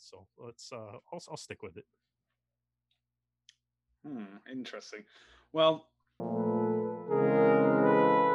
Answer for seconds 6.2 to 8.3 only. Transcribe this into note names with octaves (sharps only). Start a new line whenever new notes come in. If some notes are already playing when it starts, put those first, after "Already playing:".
Already playing: A#2 F3 A3
A4 B4
C#3 E3 G#3 C4 G#4 A#4
A4 B4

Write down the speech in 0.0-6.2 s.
So let's, uh, I'll, I'll stick with it. Hmm, interesting. Well,